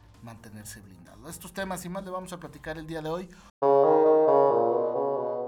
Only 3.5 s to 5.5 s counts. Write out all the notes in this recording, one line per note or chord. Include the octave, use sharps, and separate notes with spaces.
C#3
D#3
D#3
C#3
A#2
B2
C#3
B2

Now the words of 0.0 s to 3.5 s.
mantenerse blindado. Estos temas y más le vamos a platicar el día de hoy.